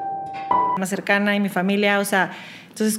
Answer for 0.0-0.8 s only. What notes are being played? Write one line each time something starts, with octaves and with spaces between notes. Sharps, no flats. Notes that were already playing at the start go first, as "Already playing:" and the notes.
Already playing: G5
B5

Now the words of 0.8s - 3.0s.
más cercana y mi familia, o sea, entonces